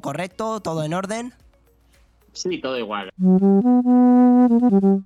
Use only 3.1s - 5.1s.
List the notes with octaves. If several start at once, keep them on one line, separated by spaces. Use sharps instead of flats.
F#3
G3
B3
B3
A#3
B3
G3
G3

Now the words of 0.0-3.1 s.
correcto? ¿Todo en orden? Sí, todo igual,